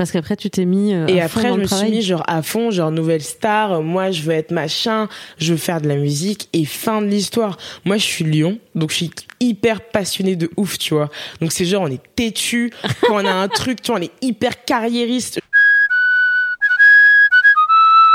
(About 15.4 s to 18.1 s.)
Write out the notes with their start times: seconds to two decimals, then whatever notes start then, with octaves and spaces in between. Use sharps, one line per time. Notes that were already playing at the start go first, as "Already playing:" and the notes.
15.53 G#6
15.90 F#6
16.61 G#6
16.69 F#6
16.78 G#6
17.31 F#6
17.43 G#6
17.56 D#6
17.68 E6